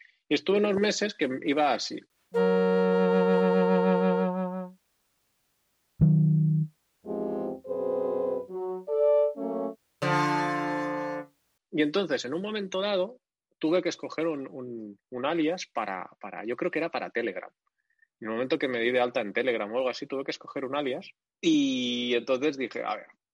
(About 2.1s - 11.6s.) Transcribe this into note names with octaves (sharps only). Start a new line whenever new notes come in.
F#3 A#4
D#3 F#3
E2 G#2 F3 G#3 C4 G4
F#2 B2 C4 G#4 B4 C5
F#3
A4 D5
F#3 A3 A#3 C#4
D3 F3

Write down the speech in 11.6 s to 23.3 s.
Y entonces, en un momento dado, tuve que escoger un, alias para, para, yo creo que era para Telegram. En el momento que me di de alta en Telegram o algo así, tuve que escoger un alias y entonces dije, a ver,